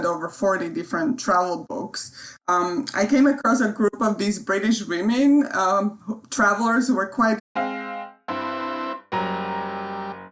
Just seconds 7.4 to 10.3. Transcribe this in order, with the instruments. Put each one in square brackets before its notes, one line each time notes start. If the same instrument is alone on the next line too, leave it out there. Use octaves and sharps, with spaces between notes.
[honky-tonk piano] G#3 C4 F5
[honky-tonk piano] G2 [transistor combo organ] C4 E4
[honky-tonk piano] F#1 F#3 A#5 [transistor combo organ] G3